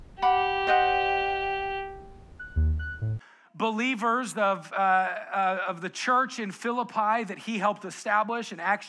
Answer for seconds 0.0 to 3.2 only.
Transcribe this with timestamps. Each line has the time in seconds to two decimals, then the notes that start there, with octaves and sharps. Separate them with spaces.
0.22 G4 F#5 B5 D6
0.67 C5 D#5 F#5
2.39 F#6
2.56 D#2
2.79 F#6
3.02 A2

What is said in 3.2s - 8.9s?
believers of, uh, uh, of the church in Philippi that he helped establish in Acts